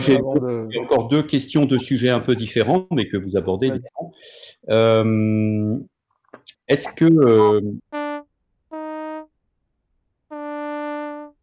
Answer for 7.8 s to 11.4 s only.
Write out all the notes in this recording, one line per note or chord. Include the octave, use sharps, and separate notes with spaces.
D4
D#4
D4